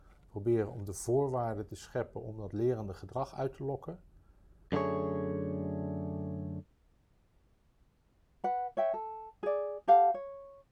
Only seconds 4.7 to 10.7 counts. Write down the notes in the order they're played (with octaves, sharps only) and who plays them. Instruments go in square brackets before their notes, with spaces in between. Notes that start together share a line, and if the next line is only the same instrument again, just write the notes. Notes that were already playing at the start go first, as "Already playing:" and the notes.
[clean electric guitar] F#2 D3 A3 F4 G#4 C#5
[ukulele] B4 F#5
C#5 E5 G5
A4
G#4 D5
G4 A4 F5 F#5
C#5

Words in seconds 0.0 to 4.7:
proberen om de voorwaarden te scheppen om dat lerende gedrag uit te lokken.